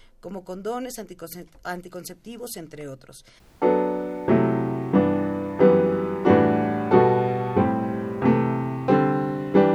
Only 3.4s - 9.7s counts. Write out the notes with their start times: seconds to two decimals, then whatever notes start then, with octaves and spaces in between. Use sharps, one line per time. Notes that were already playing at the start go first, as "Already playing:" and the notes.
3.62 F#3 B3 D4 A4
4.28 C3 F#3 A3 E4
4.93 G2 E3 B3 D4
5.59 F#2 E3 G3 B3
6.25 A2 E3 G3 D4 F#4
6.91 B2 G3 B3 F#4 A4
7.56 A2 G3 C4 G4
8.22 C3 E3 A3
8.88 D3 G3 C4
9.54 E3 G3 D4 G4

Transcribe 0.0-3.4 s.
como condones, anticonceptivos, entre otros,